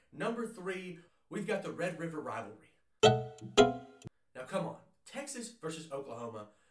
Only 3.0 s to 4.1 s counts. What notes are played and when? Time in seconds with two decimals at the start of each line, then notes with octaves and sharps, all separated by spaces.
3.03 A4 D#5 E5 F#5
3.58 B3 C4 G#4 E5 F5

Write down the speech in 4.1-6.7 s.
Now, come on. Texas versus Oklahoma.